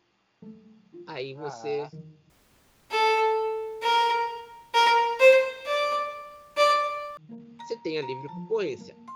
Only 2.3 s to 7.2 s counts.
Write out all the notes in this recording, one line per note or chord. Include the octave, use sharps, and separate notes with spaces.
A4
A#4
A#4
C5
D5
D5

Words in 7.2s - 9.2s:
você tem a livre concorrência.